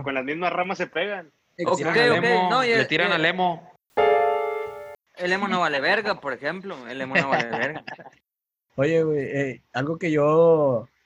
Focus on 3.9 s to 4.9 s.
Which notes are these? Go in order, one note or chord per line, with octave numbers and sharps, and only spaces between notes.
G#4 A4 D5 F5